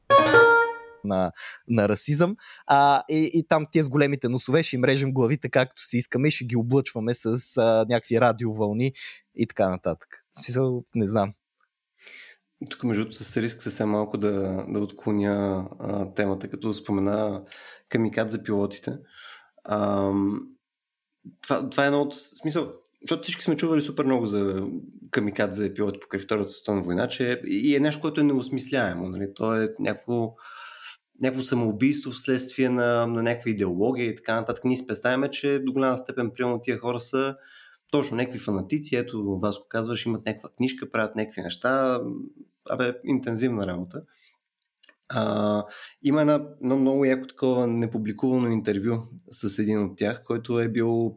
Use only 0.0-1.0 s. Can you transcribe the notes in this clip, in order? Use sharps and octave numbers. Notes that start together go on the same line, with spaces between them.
C#5
D#4
D4
A#4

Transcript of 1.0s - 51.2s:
на на, расизъм. А, и, и там тези с големите носове ще им режем главите както си искаме и ще ги облъчваме с а, някакви радиовълни и така нататък. В смисъл, не знам. Тук, между другото, с риск съвсем малко да, да отклоня а, темата, като спомена камикад за пилотите. А, това, това е едно от смисъл, защото всички сме чували супер много за камикад за пилоти покрай Втората световна война, че и е нещо, което е неосмисляемо. Нали? То е някакво, някакво самоубийство вследствие на, на някаква идеология и така нататък. Ние си представяме, че до голяма степен, примерно, тия хора са точно някакви фанатици, ето вас го казваш, имат някаква книжка, правят някакви неща, абе, интензивна работа. А, има една, едно много яко такова непубликувано интервю с един от тях, който е бил